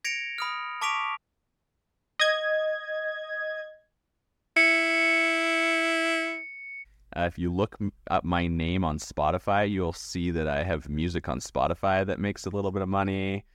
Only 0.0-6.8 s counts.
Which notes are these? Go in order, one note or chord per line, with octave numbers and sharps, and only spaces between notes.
G#6 A#6 C#7 D7 F7
B5 D#6 F6
A5 C#6 D6 B6 D7 F7
D#5 G#6
E4 C#7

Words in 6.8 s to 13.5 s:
uh, if you look m- up my name on Spotify, you'll see that I have music on Spotify that makes a little bit of money.